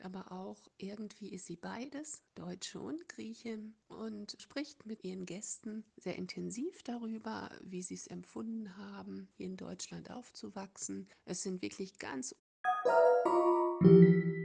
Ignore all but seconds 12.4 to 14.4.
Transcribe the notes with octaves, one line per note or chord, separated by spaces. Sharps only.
F#5 D#6 G#6
B4 D5 E5 A#5 F6
F5
F4 D#5 A#5 B5 C#6 D6
E3 F3 G4
B6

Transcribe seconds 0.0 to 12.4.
aber auch, irgendwie ist sie beides, Deutsche und Griechin, und spricht mit ihren Gästen sehr intensiv darüber, wie sie es empfunden haben, hier in Deutschland aufzuwachsen. Es sind wirklich ganz